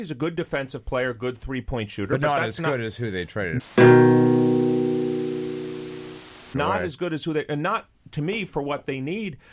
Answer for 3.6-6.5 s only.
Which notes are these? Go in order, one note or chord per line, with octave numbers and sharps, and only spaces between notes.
B2 D#3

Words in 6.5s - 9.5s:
not away. as good as who they and not to me for what they need.